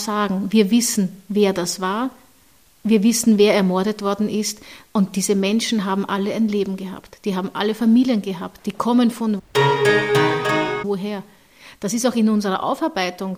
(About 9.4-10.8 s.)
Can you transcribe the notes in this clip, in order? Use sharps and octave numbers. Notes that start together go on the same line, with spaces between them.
C#3 A#4
G#3 D#4
D#3 B4
G#3 D#4 F#4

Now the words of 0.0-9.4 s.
sagen, wir wissen, wer das war, wir wissen, wer ermordet worden ist und diese Menschen haben alle ein Leben gehabt, die haben alle Familien gehabt, die kommen von